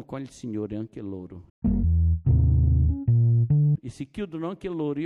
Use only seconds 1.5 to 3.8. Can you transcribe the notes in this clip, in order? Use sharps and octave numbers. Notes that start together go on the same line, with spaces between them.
F#1 E2 G3 A#3
E2
D#2 A2 C3
C#4
A#2
D3